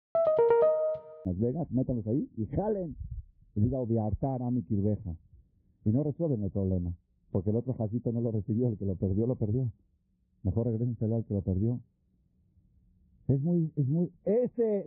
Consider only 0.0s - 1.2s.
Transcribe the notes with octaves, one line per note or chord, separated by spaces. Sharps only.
E5
D#5
A#4
A#4
D#5